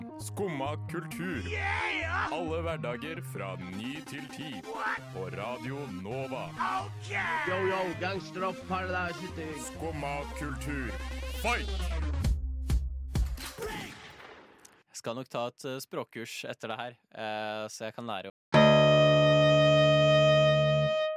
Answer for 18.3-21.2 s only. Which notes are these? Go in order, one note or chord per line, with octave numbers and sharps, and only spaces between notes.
D2 D#5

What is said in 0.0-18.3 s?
Skumma kultur. Alle hverdager fra ny til ti. På Radio Nova. Yo, yo, gangsteropp, paradise. Skumma kultur, fight! Jeg skal nok ta et eh, språkkurs etter det her, eh, så jeg kan lære